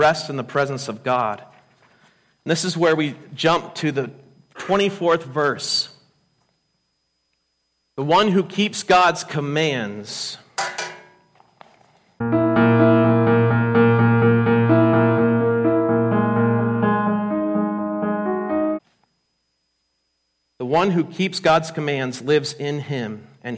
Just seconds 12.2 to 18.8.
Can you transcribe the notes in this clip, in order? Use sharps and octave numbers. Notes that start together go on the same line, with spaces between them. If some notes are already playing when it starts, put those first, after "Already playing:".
Already playing: A#2
E4
A#2
E4
A#2
A#2
A#2
A#2
A#2
A#2
A#2
E4
A#2
A#2
A#3
E4
A#2
G#3
A#2
G#3
G#3
G#3
D#4
G#3
D#4
G#3
F#4
D#4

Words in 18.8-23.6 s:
The one who keeps God's commands lives in him, and